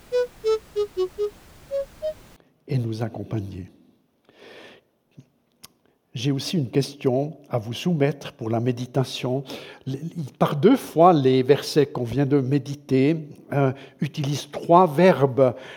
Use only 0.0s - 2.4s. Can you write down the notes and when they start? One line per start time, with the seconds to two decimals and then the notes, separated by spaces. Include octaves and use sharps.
0.12 B4
0.44 A4
0.76 G#4
0.97 F#4
1.18 G#4
1.71 C#5
2.02 D#5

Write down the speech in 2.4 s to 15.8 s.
et nous accompagner. J'ai aussi une question à vous soumettre pour la méditation. Par deux fois, les versets qu'on vient de méditer euh, utilisent trois verbes